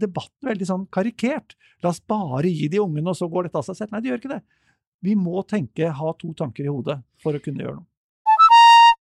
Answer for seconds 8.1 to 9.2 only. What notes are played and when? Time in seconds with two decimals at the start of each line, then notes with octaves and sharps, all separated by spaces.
8.27 A5
8.38 E6
8.50 A#5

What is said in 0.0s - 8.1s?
debatten veldig sånn karikert. La oss bare gi de ungene, og så går dette av seg selv. Nei, det gjør ikke det. Vi må tenke, ha to tanker i hodet for å kunne gjøre noe.